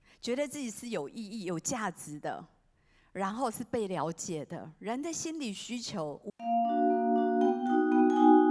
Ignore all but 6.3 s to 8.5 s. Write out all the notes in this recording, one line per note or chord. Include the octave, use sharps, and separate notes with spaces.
A#3 F5
D4 F#4
A#3
D4 F#4
B3 G5
D#4 F#4 G5
B3 G5
G#5
D#4 F#4 G5